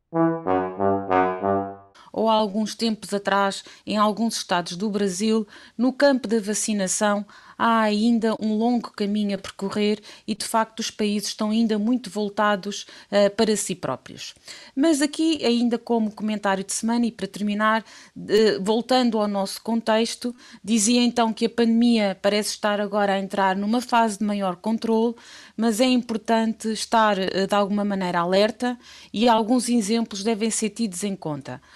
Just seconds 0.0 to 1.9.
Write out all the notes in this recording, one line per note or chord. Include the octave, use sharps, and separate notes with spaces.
E3
F#2
G2
F#2
G2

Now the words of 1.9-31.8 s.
ou há alguns tempos atrás em alguns estados do Brasil, no campo da vacinação há ainda um longo caminho a percorrer e, de facto, os países estão ainda muito voltados uh, para si próprios. Mas aqui, ainda como comentário de semana, e para terminar, voltando ao nosso contexto, dizia então que a pandemia parece estar agora a entrar numa fase de maior controle, mas é importante estar uh, de alguma maneira alerta e alguns exemplos devem ser tidos em conta,